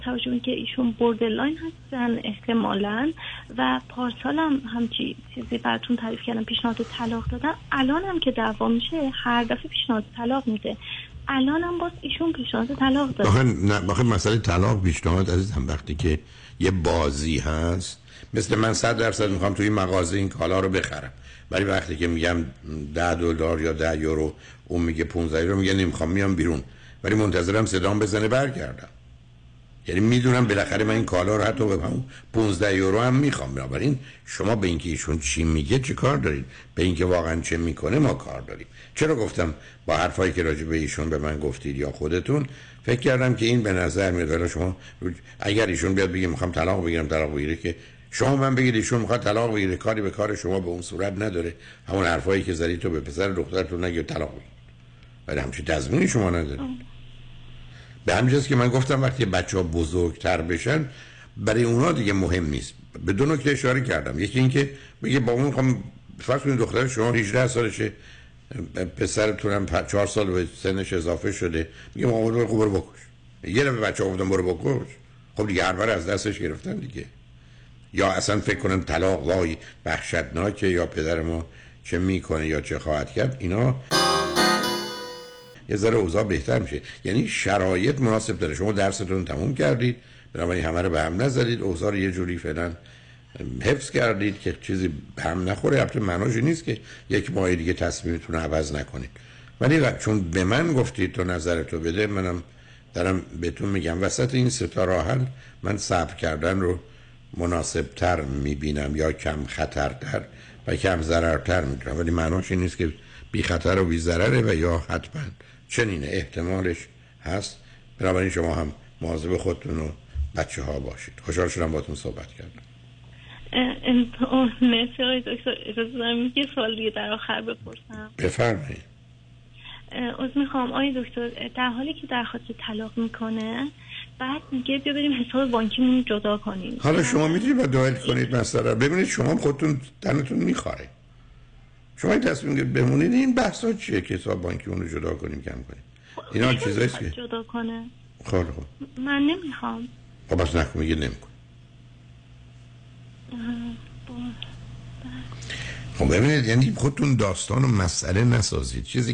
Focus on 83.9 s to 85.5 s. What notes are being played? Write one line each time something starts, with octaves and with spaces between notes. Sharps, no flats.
D#2 F3 C#4 G4 B5 D#6
F3 G#3 B3 D4 D#4
B4